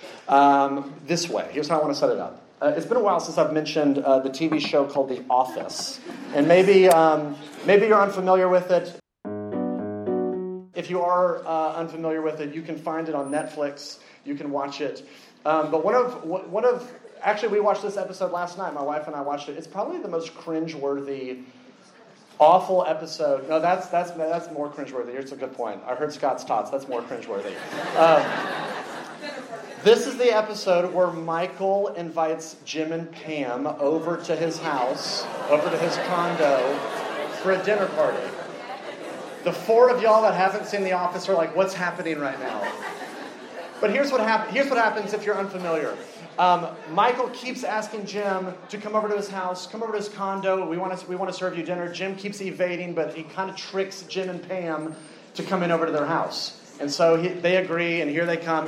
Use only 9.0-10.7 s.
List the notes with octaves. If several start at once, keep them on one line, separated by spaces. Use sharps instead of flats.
G#2
F#3 B3 D4 F#4
G#2
F#3 B3 D4 F#4
F#3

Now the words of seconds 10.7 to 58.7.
If you are uh, unfamiliar with it, you can find it on Netflix. You can watch it. Um, but one of, one of, actually, we watched this episode last night. My wife and I watched it. It's probably the most cringe-worthy, awful episode. No, that's, that's, that's more cringe-worthy. Here's a good point. I heard Scott's tots. That's more cringe-worthy. This is the episode where Michael invites Jim and Pam over to his house, over to his condo, for a dinner party. The four of y'all that haven't seen The Office are like, what's happening right now? But here's what, hap- here's what happens if you're unfamiliar. Um, Michael keeps asking Jim to come over to his house, come over to his condo. We want to, we want to serve you dinner. Jim keeps evading, but he kind of tricks Jim and Pam to come in over to their house. And so he, they agree, and here they come.